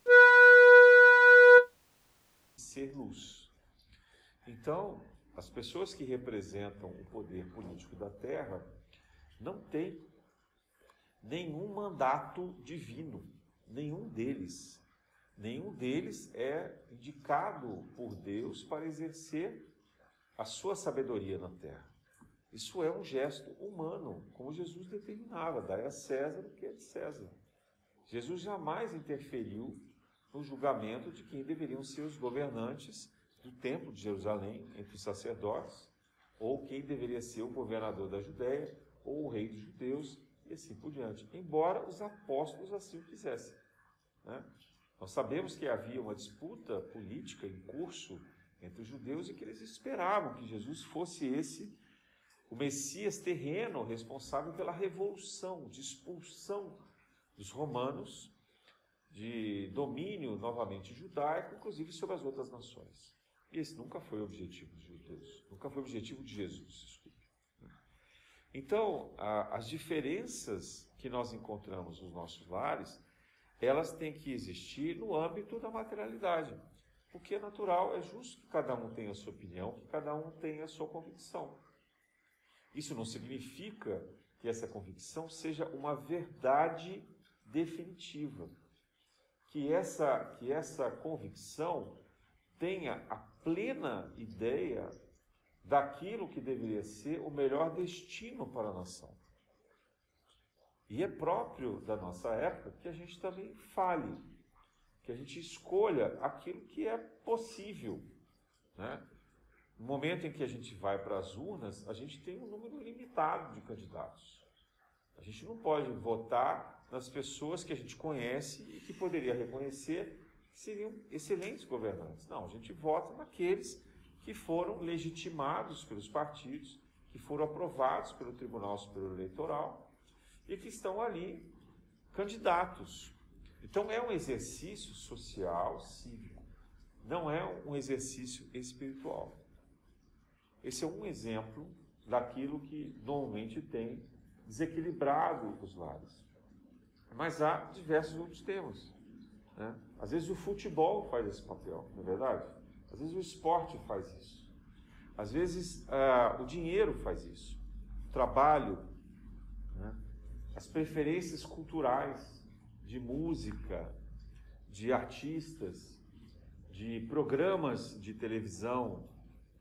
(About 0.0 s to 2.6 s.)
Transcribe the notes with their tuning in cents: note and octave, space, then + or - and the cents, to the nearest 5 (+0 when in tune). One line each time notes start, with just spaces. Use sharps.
B4 -15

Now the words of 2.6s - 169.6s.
ser luz. Então, as pessoas que representam o poder político da Terra não têm nenhum mandato divino, nenhum deles. Nenhum deles é indicado por Deus para exercer a sua sabedoria na terra. Isso é um gesto humano, como Jesus determinava: dai a César o que é de César. Jesus jamais interferiu no julgamento de quem deveriam ser os governantes do Templo de Jerusalém, entre os sacerdotes, ou quem deveria ser o governador da Judéia, ou o rei dos judeus, e assim por diante, embora os apóstolos assim o quisessem. Né? Nós sabemos que havia uma disputa política em curso entre os judeus e que eles esperavam que Jesus fosse esse, o Messias terreno responsável pela revolução, de expulsão dos romanos, de domínio novamente judaico, inclusive sobre as outras nações. E esse nunca foi o objetivo dos judeus, nunca foi o objetivo de Jesus, desculpe. Então, a, as diferenças que nós encontramos nos nossos lares, elas têm que existir no âmbito da materialidade. Porque é natural, é justo que cada um tenha a sua opinião, que cada um tenha a sua convicção. Isso não significa que essa convicção seja uma verdade definitiva. Que essa, que essa convicção tenha a plena ideia daquilo que deveria ser o melhor destino para a nação. E é próprio da nossa época que a gente também fale, que a gente escolha aquilo que é possível. Né? No momento em que a gente vai para as urnas, a gente tem um número limitado de candidatos. A gente não pode votar nas pessoas que a gente conhece e que poderia reconhecer que seriam excelentes governantes. Não, a gente vota naqueles que foram legitimados pelos partidos, que foram aprovados pelo Tribunal Superior Eleitoral e que estão ali candidatos. Então é um exercício social, cívico, não é um exercício espiritual. Esse é um exemplo daquilo que normalmente tem desequilibrado os lares. Mas há diversos outros temas. Né? Às vezes o futebol faz esse papel, não é verdade? Às vezes o esporte faz isso. Às vezes uh, o dinheiro faz isso. O trabalho, né? as preferências culturais de música, de artistas, de programas de televisão,